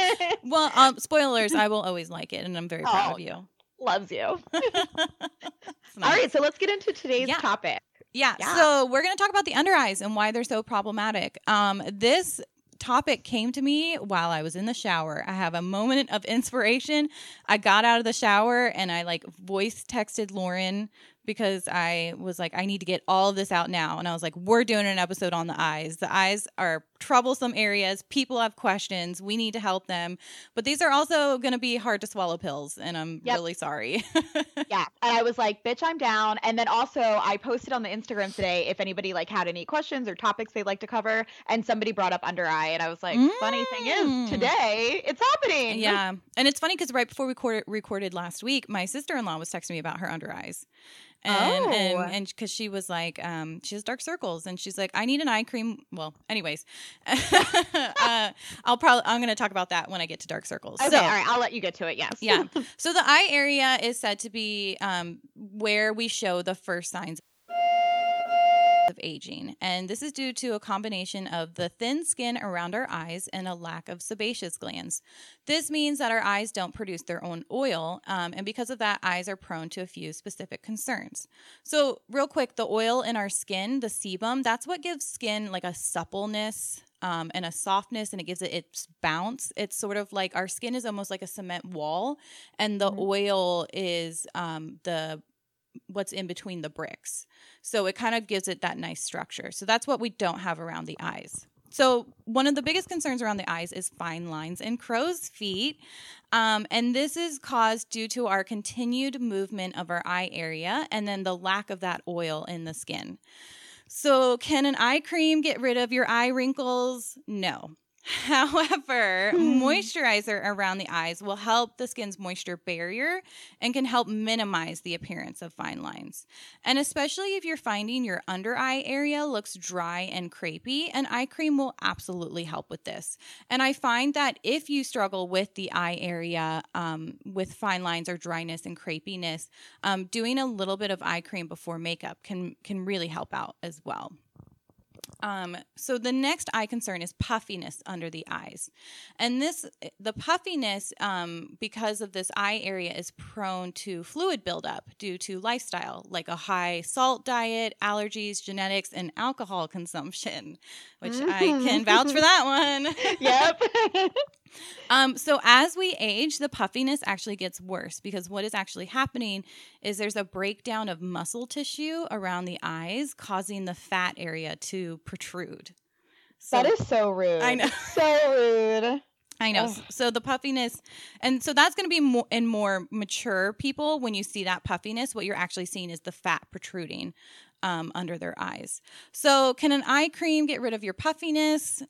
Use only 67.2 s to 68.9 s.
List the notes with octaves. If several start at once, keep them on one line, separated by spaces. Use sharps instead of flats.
F5
F5